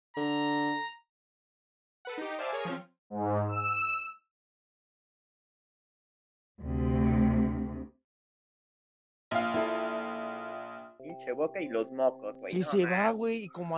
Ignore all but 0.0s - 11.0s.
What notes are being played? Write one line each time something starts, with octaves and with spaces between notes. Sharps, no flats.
D3 A#5
A4 B4 F#5
D#4 G4
C5 D5 E5 F5 G#5 A5
G#4 A#4 C#5 G#5
F3 C4 C#4 F4
G#2
E6
D2 C3
A#1 F5
E4 F4 A4